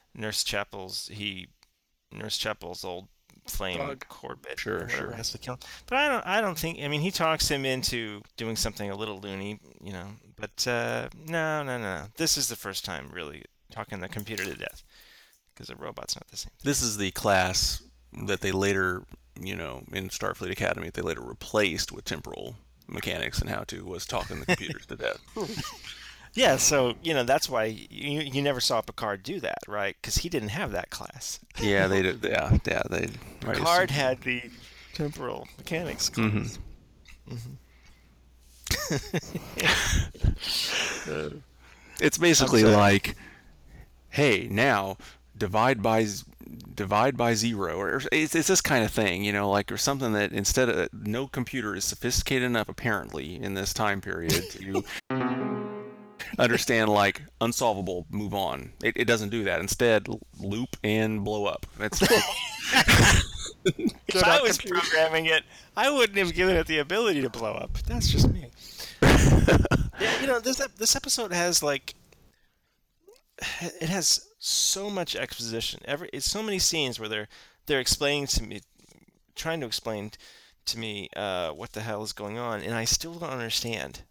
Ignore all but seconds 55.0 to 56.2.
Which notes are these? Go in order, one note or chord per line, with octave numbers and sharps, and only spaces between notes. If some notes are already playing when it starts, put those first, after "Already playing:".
C3
B2
C3
G#3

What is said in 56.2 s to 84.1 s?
understand like unsolvable, move on. It, it doesn't do that. Instead, loop and blow up. That's If I was programming it, I wouldn't have given it the ability to blow up. That's just me. yeah, you know, this this episode has like it has so much exposition. Every it's so many scenes where they're they're explaining to me, trying to explain to me uh, what the hell is going on, and I still don't understand.